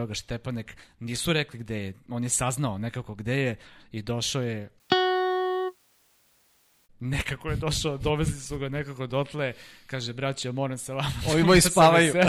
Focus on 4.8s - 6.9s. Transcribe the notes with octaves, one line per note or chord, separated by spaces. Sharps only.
F#4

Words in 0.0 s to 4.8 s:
evo ga Štepanek, nisu rekli gde je, on je saznao nekako gde je i došao je,